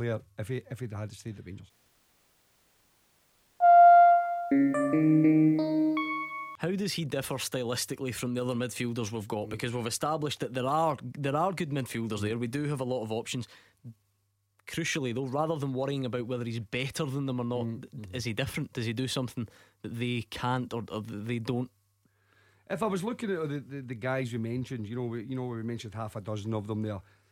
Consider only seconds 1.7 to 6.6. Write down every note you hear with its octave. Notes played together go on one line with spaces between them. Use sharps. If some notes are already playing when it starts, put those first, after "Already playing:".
F5
C#3
D5
D#3
D#3
D#4
C#6